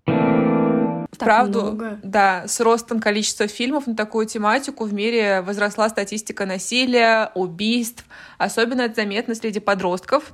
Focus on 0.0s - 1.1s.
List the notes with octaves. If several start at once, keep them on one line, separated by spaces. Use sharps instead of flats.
E3 A3 A#3 C4 D4